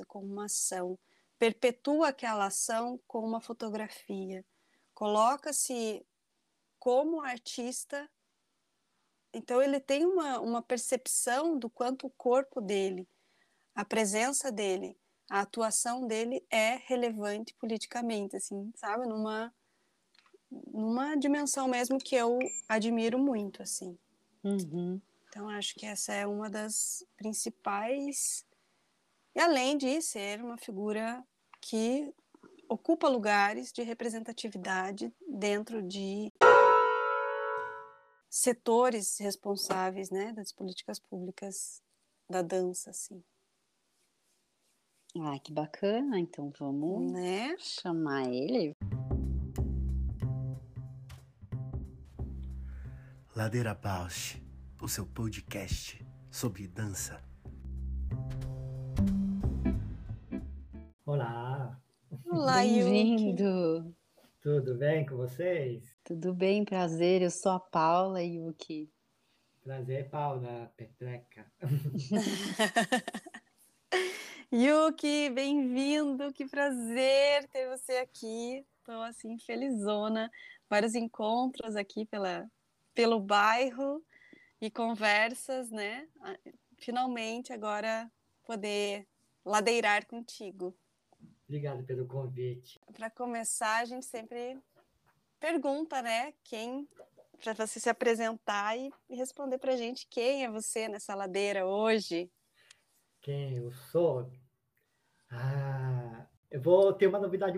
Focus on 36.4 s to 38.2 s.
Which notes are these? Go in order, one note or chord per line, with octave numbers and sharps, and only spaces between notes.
A4 B4 C#5 A#5 E6 F6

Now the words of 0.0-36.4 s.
com uma ação perpetua aquela ação com uma fotografia, coloca-se como artista. Então, ele tem uma, uma percepção do quanto o corpo dele, a presença dele, a atuação dele é relevante politicamente, assim, sabe? Numa, numa dimensão mesmo que eu admiro muito, assim. Uhum. Então, acho que essa é uma das principais e além de ser uma figura que ocupa lugares de representatividade dentro de